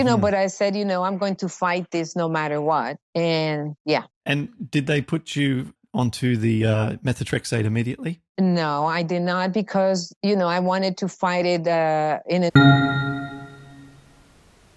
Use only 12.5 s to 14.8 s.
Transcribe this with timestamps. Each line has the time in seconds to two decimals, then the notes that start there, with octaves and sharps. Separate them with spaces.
12.55 C#3 F5 A#6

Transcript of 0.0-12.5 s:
You know, mm-hmm. but I said, you know, I'm going to fight this no matter what. And yeah. And did they put you onto the uh, methotrexate immediately? No, I did not because, you know, I wanted to fight it uh, in a